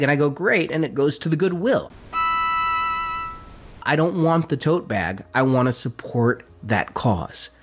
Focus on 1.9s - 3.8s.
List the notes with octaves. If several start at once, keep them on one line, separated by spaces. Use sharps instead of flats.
B5 E6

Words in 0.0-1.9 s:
And I go, great. And it goes to the Goodwill.